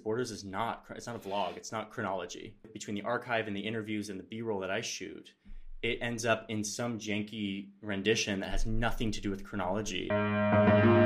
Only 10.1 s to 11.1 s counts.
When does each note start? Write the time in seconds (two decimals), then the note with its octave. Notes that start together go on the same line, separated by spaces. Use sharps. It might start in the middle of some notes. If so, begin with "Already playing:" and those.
Already playing: G#2
10.52 G#2
10.67 G#2
10.83 A#2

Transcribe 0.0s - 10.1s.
Borders is not. It's not a vlog. It's not chronology. Between the archive and the interviews and the B-roll that I shoot, it ends up in some janky rendition that has nothing to do with chronology.